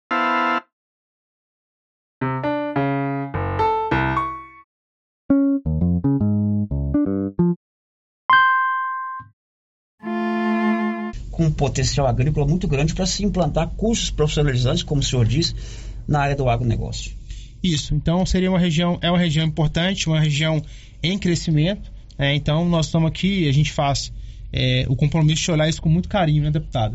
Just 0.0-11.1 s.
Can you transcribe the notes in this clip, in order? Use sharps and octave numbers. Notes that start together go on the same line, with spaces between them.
B3 E4 C5 F5 A5
C3
D4
C#3
F#1
A4
C2
C#6
C#4
D#2
F2
C#3
G#2
C#2
D4
G2
F3
C6 G6
A3 F4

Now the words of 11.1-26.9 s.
com um potencial agrícola muito grande para se implantar cursos profissionalizantes, como o senhor disse, na área do agronegócio. Isso, então seria uma região, é uma região importante, uma região em crescimento. É, então nós estamos aqui, a gente faz é, o compromisso de olhar isso com muito carinho, né, deputado?